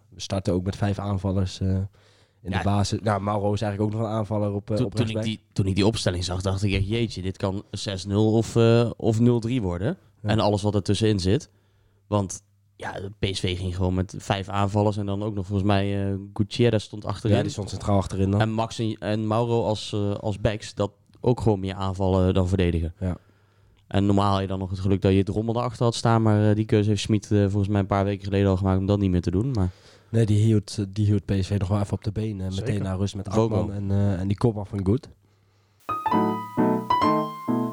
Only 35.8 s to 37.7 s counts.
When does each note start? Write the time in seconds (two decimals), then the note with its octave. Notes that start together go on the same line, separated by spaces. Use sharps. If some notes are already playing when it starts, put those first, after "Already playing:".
35.89 D#6
36.06 A5
36.11 A2 F#3 A3 D#4 B5
36.57 B2 F#3 A3 D#4
36.90 B5
37.02 D#3 A3 D#4 C6
37.48 B2 A3 E4